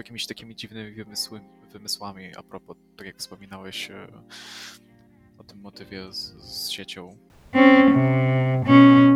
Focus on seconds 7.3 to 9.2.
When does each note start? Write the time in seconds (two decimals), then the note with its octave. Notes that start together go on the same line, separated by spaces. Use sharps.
7.55 C4 C#4
7.91 C3
8.66 B2 C#4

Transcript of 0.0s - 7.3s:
jakimiś takimi dziwnymi wymysły, wymysłami a propos, tak jak wspominałeś e, o tym motywie z, z siecią